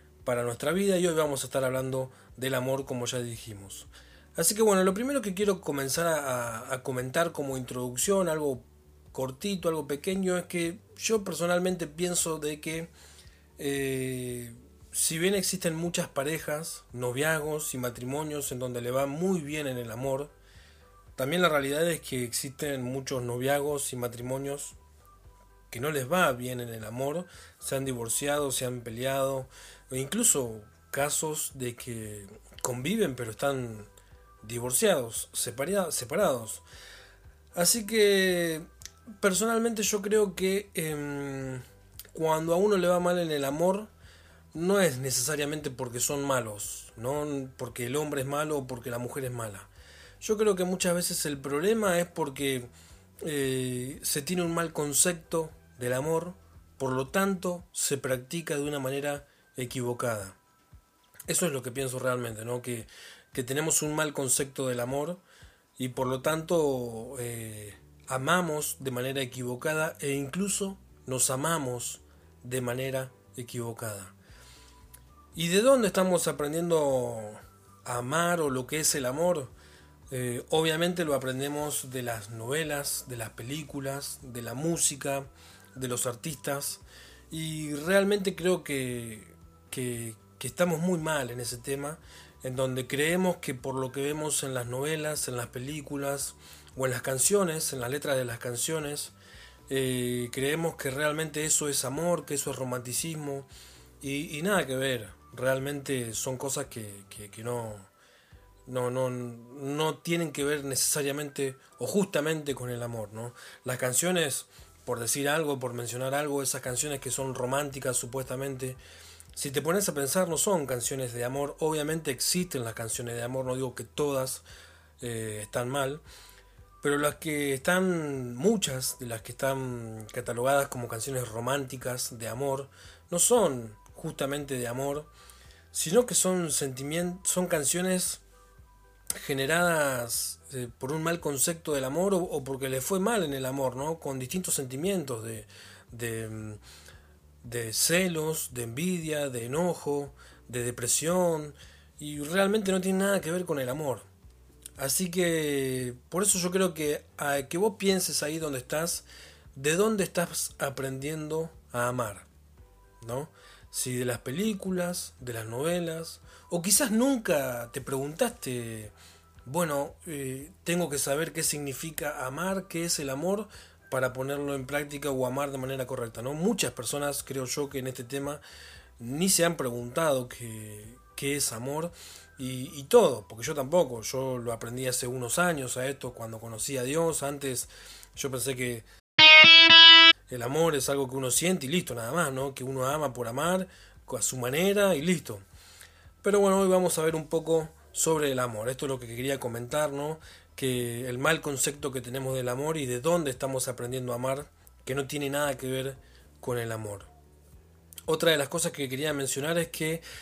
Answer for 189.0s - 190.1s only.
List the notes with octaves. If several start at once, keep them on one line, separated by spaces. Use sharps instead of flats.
D#4
E4
E4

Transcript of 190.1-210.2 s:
el amor es algo que uno siente y listo, nada más, ¿no? que uno ama por amar a su manera y listo. Pero bueno, hoy vamos a ver un poco sobre el amor. Esto es lo que quería comentar, ¿no? Que el mal concepto que tenemos del amor y de dónde estamos aprendiendo a amar, que no tiene nada que ver con el amor. Otra de las cosas que quería mencionar es que